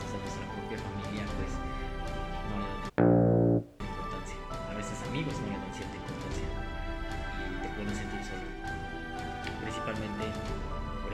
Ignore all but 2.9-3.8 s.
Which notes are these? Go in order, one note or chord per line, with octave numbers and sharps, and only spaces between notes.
A#1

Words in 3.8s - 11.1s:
amigos le dan cierta importancia. Y te pueden sentir solo. Principalmente por